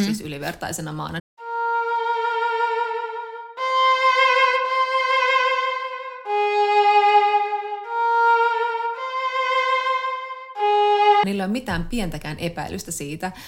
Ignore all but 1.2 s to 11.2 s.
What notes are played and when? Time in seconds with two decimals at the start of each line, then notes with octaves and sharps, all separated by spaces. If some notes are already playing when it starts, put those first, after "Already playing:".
1.44 A#4
3.59 C5
4.66 C5
6.28 G#4
7.89 A#4
8.96 C5
10.58 G#4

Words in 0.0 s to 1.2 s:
siis ylivertaisena maana.